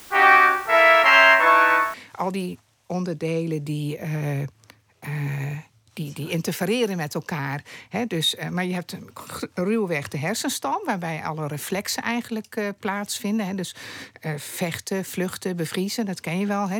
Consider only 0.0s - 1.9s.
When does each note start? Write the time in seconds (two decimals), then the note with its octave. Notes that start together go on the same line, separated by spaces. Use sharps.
0.13 C#4 D#4 F#4 G4
0.68 A#3 E4 A4 A#4 E5
1.04 C#4 C#5 E5 G5 A#5 C6
1.40 D#4 E4 B4 A5 C#6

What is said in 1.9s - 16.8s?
al die onderdelen die... Uh, die, die interfereren met elkaar. Hè? Dus, uh, maar je hebt ruwweg de hersenstam, waarbij alle reflexen eigenlijk uh, plaatsvinden. Hè? Dus uh, vechten, vluchten, bevriezen, dat ken je wel, hè?